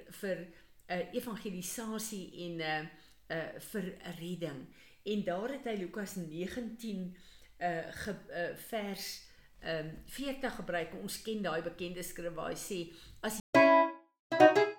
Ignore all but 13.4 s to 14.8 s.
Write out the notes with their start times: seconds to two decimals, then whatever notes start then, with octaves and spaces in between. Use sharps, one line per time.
13.54 C#4 E4
14.32 E4
14.40 D#4 F#4
14.55 E4 G#4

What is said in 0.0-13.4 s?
vir 'n uh, eh, evangelisasie en 'n uh, eh, 'n uh, vir redding. En daar het hy Lukas 19 uh, ge, uh vers ehm um, 40 gebruik. Ons ken daai bekende skrif waar hy sê as